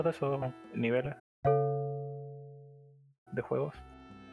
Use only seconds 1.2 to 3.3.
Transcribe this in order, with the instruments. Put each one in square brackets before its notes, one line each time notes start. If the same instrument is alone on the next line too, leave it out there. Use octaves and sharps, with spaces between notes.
[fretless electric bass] C#3 [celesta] A4 C#5 F5